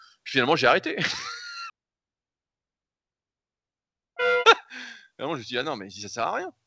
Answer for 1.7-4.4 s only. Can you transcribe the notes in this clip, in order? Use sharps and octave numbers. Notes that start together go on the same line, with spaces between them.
B4 F5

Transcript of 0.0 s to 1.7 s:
Puis finalement, j'ai arrêté.